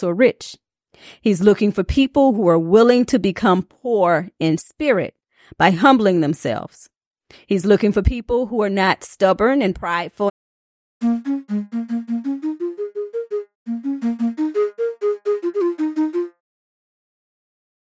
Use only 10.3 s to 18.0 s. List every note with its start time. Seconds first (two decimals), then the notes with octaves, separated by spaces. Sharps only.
11.02 A#3
11.26 C#4
11.49 G#3
11.72 A#3
11.89 A#3
12.08 A#3
12.25 C#4
12.43 D#4
12.60 F4
12.78 G#4
12.95 G#4
13.14 A#4
13.31 G#4
13.67 A#3
13.84 C#4
14.02 A#3
14.19 A#3
14.38 D#4
14.55 G#4
14.78 A#4
15.02 G#4
15.26 G#4
15.43 F4
15.55 G#4
15.61 F4
15.79 D#4
15.96 D#4
16.14 F4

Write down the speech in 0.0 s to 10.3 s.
or rich. He's looking for people who are willing to become poor in spirit by humbling themselves. He's looking for people who are not stubborn and prideful